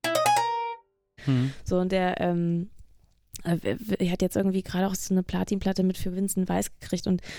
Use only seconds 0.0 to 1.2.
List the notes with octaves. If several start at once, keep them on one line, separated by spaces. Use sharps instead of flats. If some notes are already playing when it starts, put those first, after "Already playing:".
E4
D#5
G#5
A#4